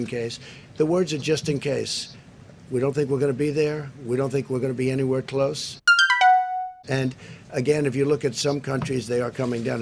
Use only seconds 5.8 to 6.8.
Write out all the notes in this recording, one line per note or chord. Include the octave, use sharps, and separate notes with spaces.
F6
G6
B5
F#5